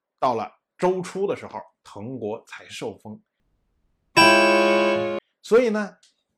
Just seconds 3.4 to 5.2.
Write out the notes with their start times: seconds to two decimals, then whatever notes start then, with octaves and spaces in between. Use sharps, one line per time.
4.17 G#3 E4 F4 C#5 G5